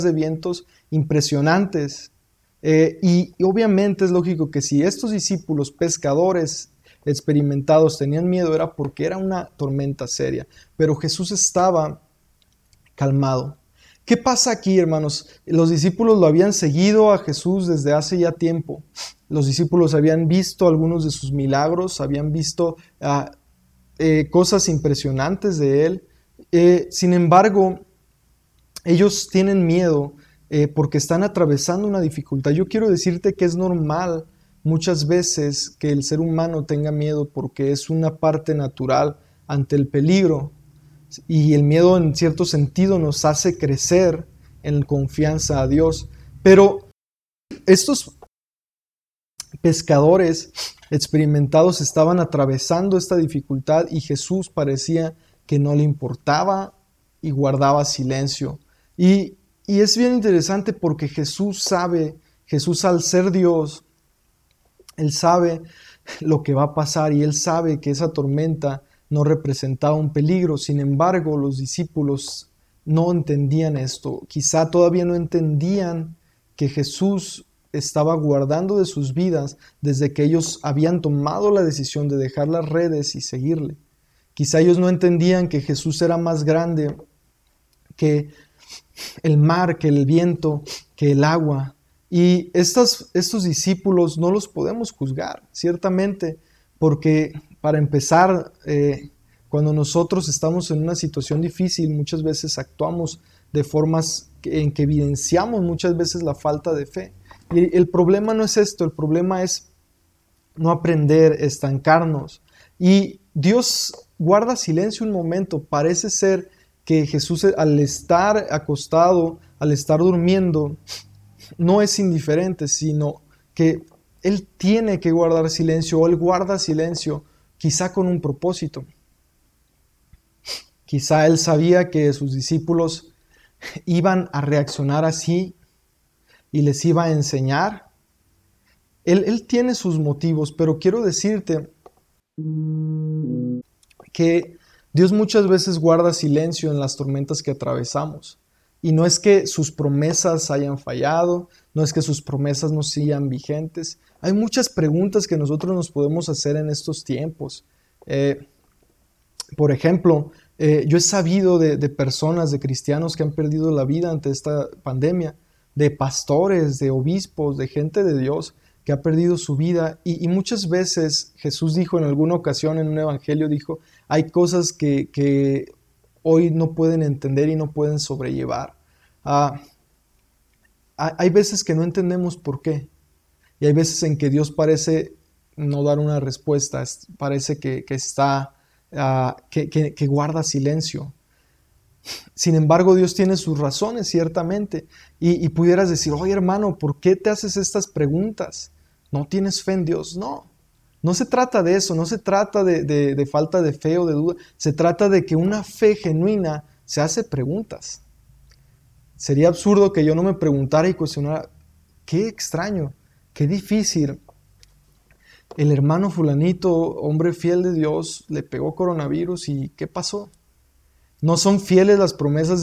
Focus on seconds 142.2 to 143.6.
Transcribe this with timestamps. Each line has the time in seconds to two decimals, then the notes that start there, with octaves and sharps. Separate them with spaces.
142.38 D#3
143.24 B2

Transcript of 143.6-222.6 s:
que Dios muchas veces guarda silencio en las tormentas que atravesamos. Y no es que sus promesas hayan fallado, no es que sus promesas no sigan vigentes. Hay muchas preguntas que nosotros nos podemos hacer en estos tiempos. Eh, por ejemplo, eh, yo he sabido de, de, personas, de cristianos que han perdido la vida ante esta pandemia, de pastores, de obispos, de gente de Dios que ha perdido su vida. Y, muchas veces Jesús dijo en alguna ocasión en un evangelio, dijo, hay cosas que, hoy no pueden entender y no pueden sobrellevar. Ah, hay veces que no entendemos por qué. Y hay veces en que Dios parece no dar una respuesta, parece que, está, ah, que, guarda silencio. Sin embargo, Dios tiene sus razones, ciertamente. Y, y, pudieras decir, oye hermano, ¿por qué te haces estas preguntas? ¿No tienes fe en Dios? No. No se trata de eso, no se trata de, falta de fe o de duda, se trata de que una fe genuina se hace preguntas. Sería absurdo que yo no me preguntara y cuestionara, qué extraño, qué difícil. El hermano fulanito, hombre fiel de Dios, le pegó coronavirus y ¿qué pasó? No son fieles las promesas